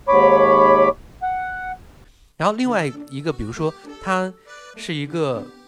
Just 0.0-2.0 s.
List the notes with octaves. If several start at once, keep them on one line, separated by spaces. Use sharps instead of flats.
D#2 G#2 C#5 B5 D6
F#5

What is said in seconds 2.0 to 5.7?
然后另外一个，比如说他是一个